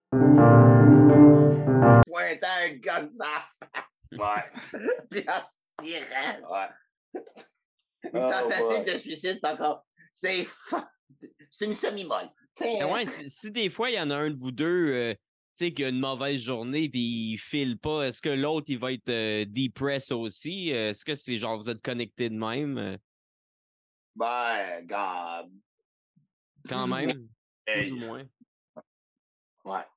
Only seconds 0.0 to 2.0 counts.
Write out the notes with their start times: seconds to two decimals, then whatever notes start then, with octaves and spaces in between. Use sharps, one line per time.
0.12 C3
0.21 D3
0.38 A#2
0.50 C3
0.80 D3
0.87 C3
0.94 D3
1.09 D3
1.67 C3
1.82 A#2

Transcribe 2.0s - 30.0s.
pointant un gun face, Ouais. puis en. Ouais. Une Oh, tentative ouais. de suicide, c'est encore. C'est fa- C'est une semi-molle. Ouais, si, si des fois, il y en a un de vous deux, euh, tu sais, qui a une mauvaise journée puis il file pas, est-ce que l'autre, il va être euh, depressed aussi? Euh, Est-ce que c'est genre, vous êtes connectés de même? euh, Ben, quand. quand même? Hey, Plus ou moins. ouais.